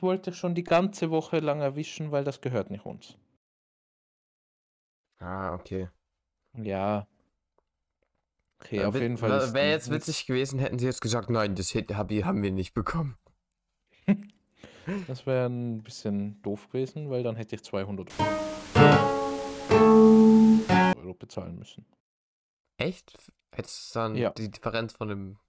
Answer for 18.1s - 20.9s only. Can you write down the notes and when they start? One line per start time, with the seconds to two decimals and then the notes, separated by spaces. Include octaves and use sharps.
18.19 D#4
18.75 A#2 D3 G#3
18.92 C#4
19.69 D#2 A3
20.69 F#3 C#4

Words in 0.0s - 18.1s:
wollte schon die ganze Woche lang erwischen, weil das gehört nicht uns. Ah, okay. Ja. Okay, Äh, auf jeden Fall. Wäre jetzt witzig gewesen, hätten sie jetzt gesagt, nein, das hab, haben wir nicht bekommen. Das wäre ein bisschen doof gewesen, weil dann hätte ich 200